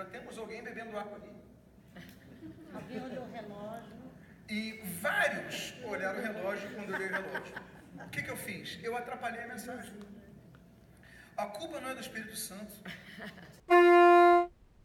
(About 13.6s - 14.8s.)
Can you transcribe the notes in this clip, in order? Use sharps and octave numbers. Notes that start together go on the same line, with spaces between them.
F4